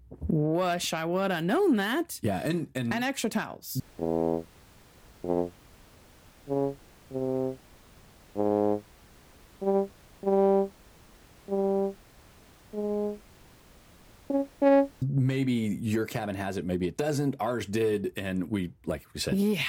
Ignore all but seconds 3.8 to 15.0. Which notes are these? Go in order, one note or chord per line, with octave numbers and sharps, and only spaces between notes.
E2
F2
C#3
C3
G#2
G3
G3
G3
G#3
C#4
C#4